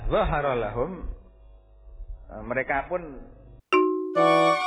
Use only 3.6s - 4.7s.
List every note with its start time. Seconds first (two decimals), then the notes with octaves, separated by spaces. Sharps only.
3.73 D#4 F#4
4.16 E3 D5 F#5 C#6 D6